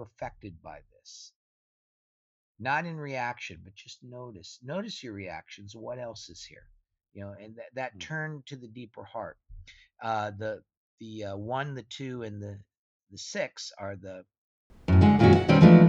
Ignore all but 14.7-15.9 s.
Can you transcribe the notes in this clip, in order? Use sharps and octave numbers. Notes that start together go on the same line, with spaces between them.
F#2 A2
D3 G#3 F#5
F#2 A#2 D#3 G#3 C#4 F#4
F#5
B2 D#3 G3 C4 C#4
E3 F3 G#3 A3 D4 D#4